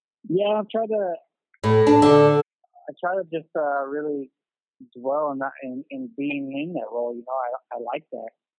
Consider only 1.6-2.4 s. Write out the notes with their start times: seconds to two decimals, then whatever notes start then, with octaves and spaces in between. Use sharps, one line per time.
1.64 A2
1.87 D4
2.02 D3